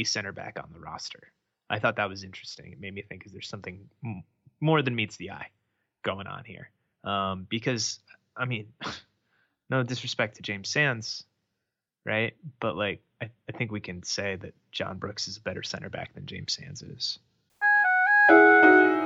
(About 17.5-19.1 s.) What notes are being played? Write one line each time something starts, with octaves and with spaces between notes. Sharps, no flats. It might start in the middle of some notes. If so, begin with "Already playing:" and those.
G#5
F#5
G#5
E4 G#4 F#5
D#4 F#4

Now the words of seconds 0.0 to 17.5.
center back on the roster. I thought that was interesting. It made me think, is there something more than meets the eye going on here? Um, because, I mean, no disrespect to James Sands, right? But like, I, I think we can say that John Brooks is a better center back than James Sands is.